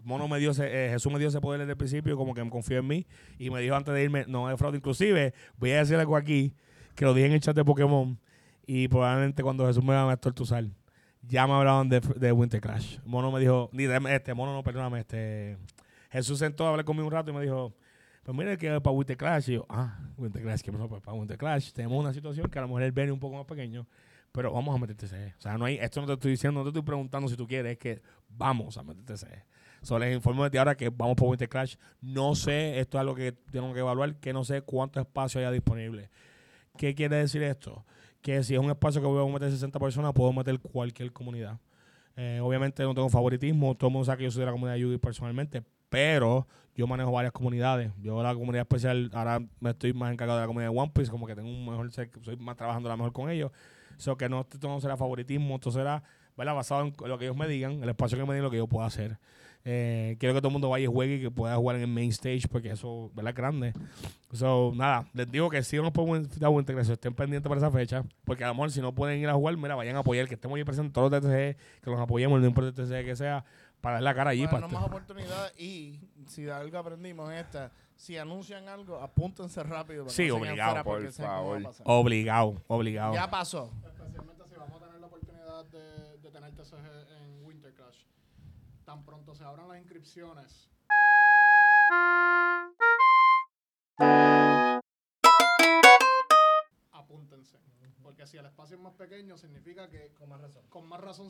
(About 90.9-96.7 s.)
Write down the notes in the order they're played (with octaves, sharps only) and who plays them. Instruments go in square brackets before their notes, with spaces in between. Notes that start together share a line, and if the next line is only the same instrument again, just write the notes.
[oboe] G#5
F4
A#4
C6
[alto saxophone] D3 [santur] B3 [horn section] F#4 D#5 G#5
[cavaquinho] E5 B5
F5
E4 B5
B4 C#5 F#5
C5
D#5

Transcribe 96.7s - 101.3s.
apúntense. Porque si el espacio es más pequeño, significa que con más razón, con más razón